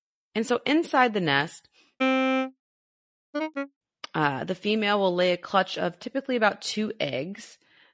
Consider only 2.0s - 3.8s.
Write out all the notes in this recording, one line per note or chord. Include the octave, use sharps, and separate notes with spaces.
C4
D4
D#4
C#4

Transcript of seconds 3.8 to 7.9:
uh, the female will lay a clutch of typically about two eggs